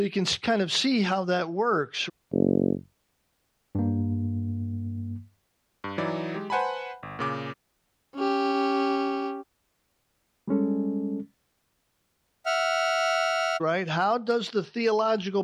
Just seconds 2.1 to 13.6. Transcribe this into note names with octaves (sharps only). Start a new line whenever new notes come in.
F#1
G2 A#3
G2
E3 F#3 D#4 E4 D5
G#3 G4
B4 C5 F#5 G#5 A5 B5
G1
A#2 C#3 D6
C#4 G4
G3 G#3 C#4 A4
E5 F#5 F6